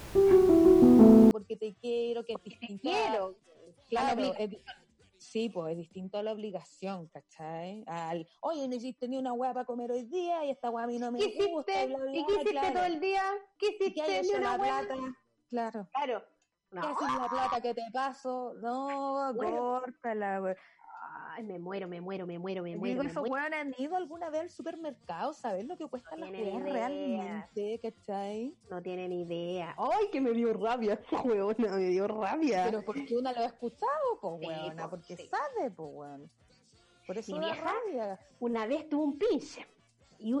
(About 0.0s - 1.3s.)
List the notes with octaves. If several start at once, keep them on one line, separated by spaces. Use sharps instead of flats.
G4
F#4
E4
F#4
B3
A3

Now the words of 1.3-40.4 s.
porque te quiero, que es Te distinto. quiero. Claro, es sí, pues es distinto a la obligación, ¿cachai? Al, oye, no hiciste ni una hueá para comer hoy día y esta hueá a mí no me ¿Qué gusta. hiciste? bla, bla, ¿Y qué hiciste claro. todo el día? ¿Qué ¿Y hiciste? hay Ni una plata? Claro. Claro. ¿Qué No. haces la plata que te paso? No, Bueno. córtala, güey. Ay, me muero, me muero, me muero, me Digo, muero. me esos han ido alguna vez al supermercado, ¿sabes lo que cuestan No weas idea. realmente, cachai? No tienen idea. ¡Ay, que me dio rabia esta huevona! Me dio rabia. Pero porque una lo ha escuchado, Sí, weona, po, porque sí. sabe, pues, weón. Por eso Mi vieja rabia. Una vez tuvo un pinche. Y